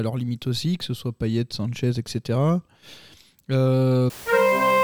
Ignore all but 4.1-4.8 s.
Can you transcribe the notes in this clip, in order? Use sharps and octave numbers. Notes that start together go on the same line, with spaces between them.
A#4
G3 C5
C3
C5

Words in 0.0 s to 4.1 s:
leur limite aussi, que ce soit Payet, Sanchez, etc. Euh,